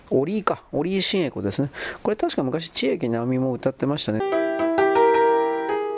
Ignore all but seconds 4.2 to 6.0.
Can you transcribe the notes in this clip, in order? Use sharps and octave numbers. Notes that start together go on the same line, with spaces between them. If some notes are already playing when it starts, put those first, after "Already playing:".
Already playing: G4
E4
E4
G4
A#4
A#4
G#4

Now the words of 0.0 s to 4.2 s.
折井か。折井重子ですね。これ確か昔、千秋直美も歌ってましたね。